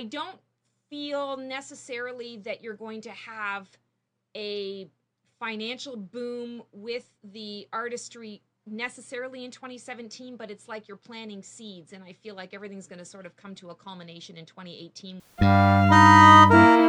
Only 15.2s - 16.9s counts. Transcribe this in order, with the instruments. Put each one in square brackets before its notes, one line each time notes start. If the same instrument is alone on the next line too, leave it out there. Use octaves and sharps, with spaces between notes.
[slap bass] G2 [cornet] G3 [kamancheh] F5
[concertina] D#4 D#5 [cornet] B5
[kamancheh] A#3 E4 [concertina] A#4